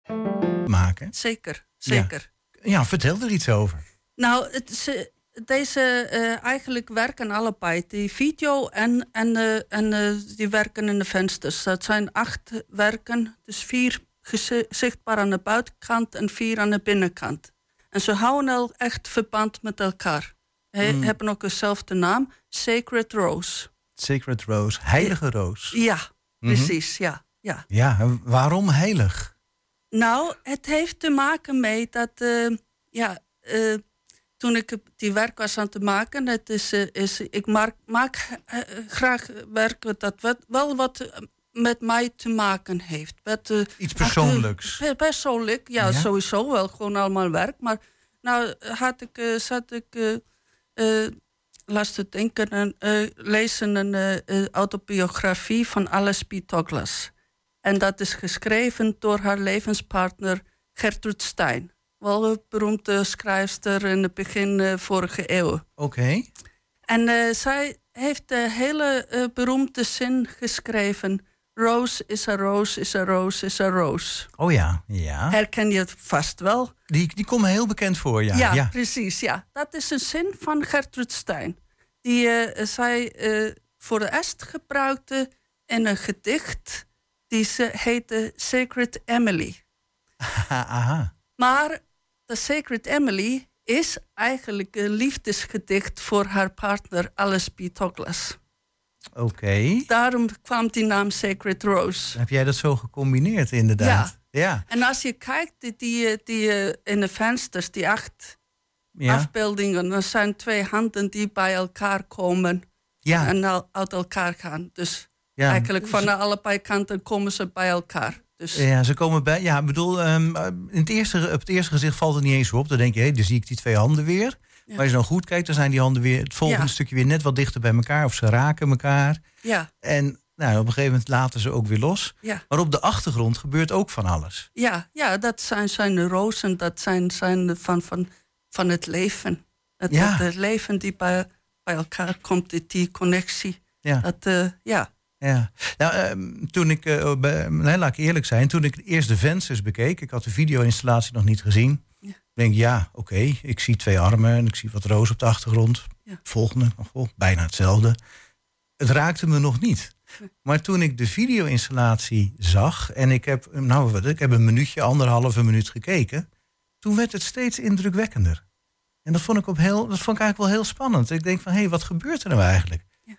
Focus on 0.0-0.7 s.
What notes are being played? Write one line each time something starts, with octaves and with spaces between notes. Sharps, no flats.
A3
G3
F3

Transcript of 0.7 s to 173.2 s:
maken. Zeker, zeker. Ja, ja vertel er iets over. Nou, het, deze uh, eigenlijk werken allebei. Die video en, en, uh, en uh, die werken in de vensters. Dat zijn acht werken, dus vier zichtbaar aan de buitenkant en vier aan de binnenkant. En ze houden al echt verband met elkaar. Ze mm. hebben ook dezelfde naam, Sacred Rose. Sacred Rose, heilige roos. Ja, mhm. precies, ja, ja. Ja, waarom heilig? Nou, het heeft te maken met dat, ja, toen ik die werk was aan te maken, het is, uh, is, ik maak, maak graag werk dat wel wat met mij te maken heeft. Met, Iets persoonlijks. persoonlijk, ja, ja, sowieso wel gewoon allemaal werk. Maar nou had ik, zat ik las te denken en lezen een autobiografie van Alice P. Douglas. En dat is geschreven door haar levenspartner Gertrude Stein. Wel een beroemde schrijfster in het begin uh, vorige eeuw. Oké. En uh, zij heeft de hele beroemde zin geschreven. Rose is a rose, is a rose, is a rose. Oh ja, ja. Herken je het vast wel? Die, die komt heel bekend voor, ja. Ja, ja. precies, ja. Dat is een zin van Gertrude Stein. Die zij voor de est gebruikte in een gedicht die ze heette Sacred Emily. Aha. Maar de Sacred Emily is eigenlijk een liefdesgedicht voor haar partner Alice P. Douglas. Oké. Daarom kwam die naam Sacred Rose. Heb jij dat zo gecombineerd, inderdaad? Ja. ja. En als je kijkt die, die, die eh, in de vensters, die acht ja. afbeeldingen, dan zijn twee handen die bij elkaar komen ja. en uit elkaar gaan. Dus. Eigenlijk van allebei kanten komen ze bij elkaar. Dus... Ja, ze komen bij. Ja, ik bedoel, um, in het eerste, op het eerste gezicht valt het niet eens op. Dan denk je, hé, dan zie ik die twee handen weer. Maar als je dan goed kijkt, dan zijn die handen weer het volgende stukje weer net wat dichter bij elkaar. Of ze raken elkaar. Ja. En nou, op een gegeven moment laten ze ook weer los. Ja. Maar op de achtergrond gebeurt ook van alles. Ja, ja dat zijn, zijn de rozen. Dat zijn, zijn van, van, van het leven. Het, ja. het, leven die bij, bij elkaar komt, die, die connectie. Ja. Dat, uh, ja. Ja, nou, ehm, toen ik, uh, nee, laat ik eerlijk zijn, toen ik eerst de vensters bekeek, ik had de video-installatie nog niet gezien. Ja. denk ja, oké, ik zie twee armen en ik zie wat roos op de achtergrond. Ja. Volgende, oh, bijna hetzelfde. Het raakte me nog niet. Maar toen ik de video-installatie zag en ik heb, nou, ik heb een minuutje, anderhalve minuut gekeken, toen werd het steeds indrukwekkender. En dat vond ik, op heel, dat vond ik eigenlijk wel heel spannend. Ik denk van, hé, hey, wat gebeurt er nou eigenlijk?